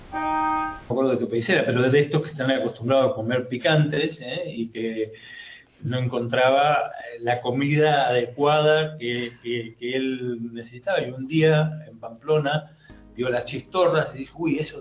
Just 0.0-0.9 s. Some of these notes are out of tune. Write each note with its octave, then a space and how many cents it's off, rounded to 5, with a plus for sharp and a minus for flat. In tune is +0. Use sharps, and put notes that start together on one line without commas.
D#4 +0 G5 +0